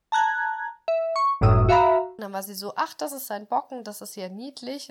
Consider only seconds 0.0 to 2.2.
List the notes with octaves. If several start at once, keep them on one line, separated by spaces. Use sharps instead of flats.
A5 A#5 F#6 G#6
E5
C#6
G1 F#2 A2 D#6 E6
F#4 E5 F5 A#5 B5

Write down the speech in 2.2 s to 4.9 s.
Dann war sie so, ach, das ist sein Bocken, das ist ja niedlich.